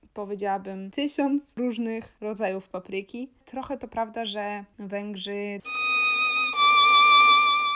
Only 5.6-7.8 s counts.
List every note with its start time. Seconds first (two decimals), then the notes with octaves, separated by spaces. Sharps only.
5.71 D#6
6.55 D6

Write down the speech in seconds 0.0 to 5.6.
powiedziałabym, tysiąc różnych rodzajów papryki. Trochę to prawda, że Węgrzy